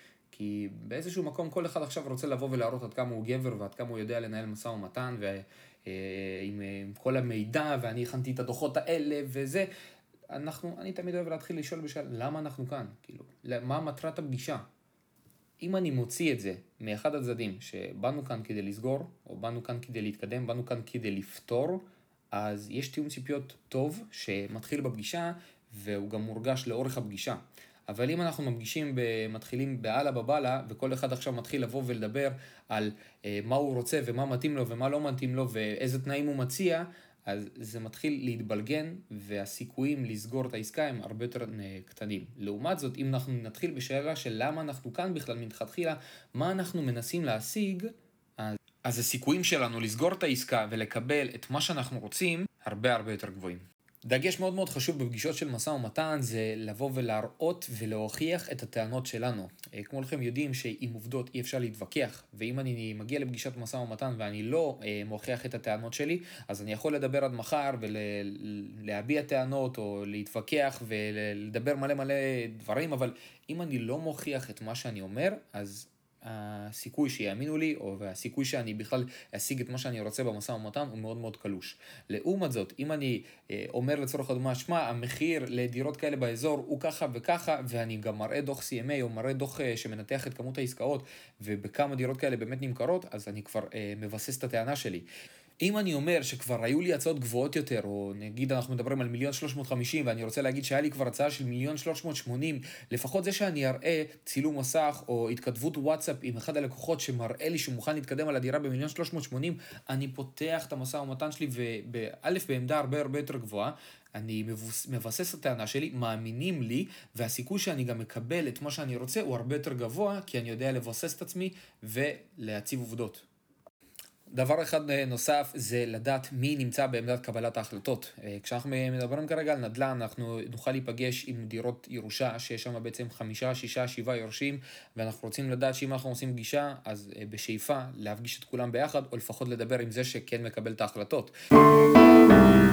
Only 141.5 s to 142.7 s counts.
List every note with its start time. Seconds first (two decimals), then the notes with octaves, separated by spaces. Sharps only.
141.51 D3 A3 C6
141.95 A3 B3 E4
142.27 C2 G#2